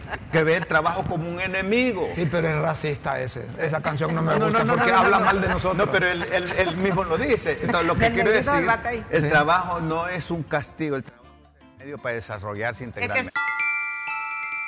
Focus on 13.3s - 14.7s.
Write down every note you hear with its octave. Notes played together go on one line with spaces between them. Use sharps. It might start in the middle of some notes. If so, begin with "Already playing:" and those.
A5 D6 F6 B6
C7
D7
A5 E6 E7
E7
D7
C7
D7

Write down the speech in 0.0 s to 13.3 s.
que ve el trabajo como un enemigo. Sí, pero es racista ese. Esa canción no me No, no, gusta no, no, porque no, habla no, mal no. de nosotros. No, pero él, él- él mismo lo dice. Entonces, lo que quiero decir, el trabajo no es un castigo, el trabajo es un medio para desarrollarse Es integralmente.